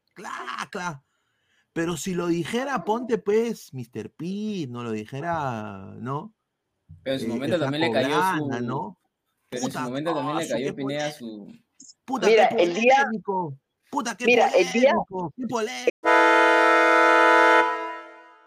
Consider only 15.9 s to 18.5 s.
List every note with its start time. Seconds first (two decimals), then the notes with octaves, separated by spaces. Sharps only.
16.05 E4 A4 B4 D#5 F5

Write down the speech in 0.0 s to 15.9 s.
¡Cla, cla! Pero si lo dijera, ponte pues Mr. P, no lo dijera, ¿no? Pero en su Eh, momento también le cayó su. ¿no? Pero en su momento también le cayó Pineda su. Puta, Mira, qué el día- polémico. Puta, qué Mira, el día- polémico, qué polémico.